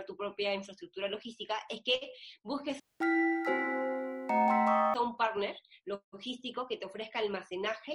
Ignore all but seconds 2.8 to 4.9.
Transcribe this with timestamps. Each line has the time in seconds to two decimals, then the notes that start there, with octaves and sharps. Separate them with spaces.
3.00 E4 G5 F6 B6
3.45 C4 F#4 C5 G#5 E6 B6
4.29 A3 D#5 F#5 A#5 C#7
4.48 G5 A#5 C6 E6 B6
4.67 D#5 G5 C#6 D#6 E6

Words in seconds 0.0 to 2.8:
tu propia infraestructura logística, es que busques